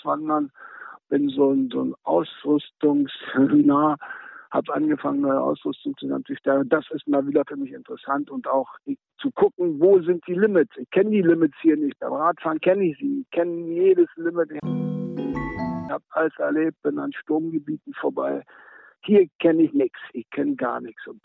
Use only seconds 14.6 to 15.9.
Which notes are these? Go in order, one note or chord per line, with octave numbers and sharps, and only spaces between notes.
D#3 G3 B3 F4 B4
A#3 C4 C#4 F#4 G#4 B4
G1 D3 E4 A5 C#6 B6
G2 F3 B3 E5 A5